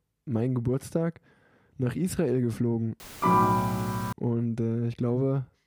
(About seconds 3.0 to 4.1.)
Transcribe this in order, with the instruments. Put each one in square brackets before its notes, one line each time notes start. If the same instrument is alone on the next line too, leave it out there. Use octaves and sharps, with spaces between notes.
[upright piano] B1 A2 F#3 B5 D6